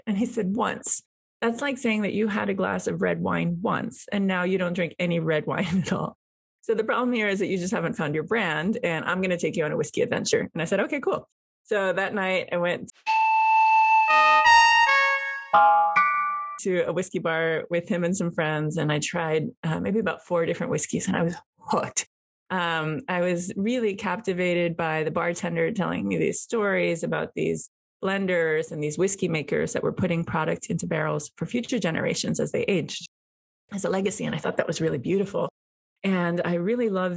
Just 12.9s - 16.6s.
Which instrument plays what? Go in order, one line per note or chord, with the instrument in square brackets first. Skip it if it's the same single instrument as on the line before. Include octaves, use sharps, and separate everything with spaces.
[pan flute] A5
[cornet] D#5
A#5
C#5
[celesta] E5 G#5 C6 D6 D#6 F6
D6 F#6 B6 C#7 D7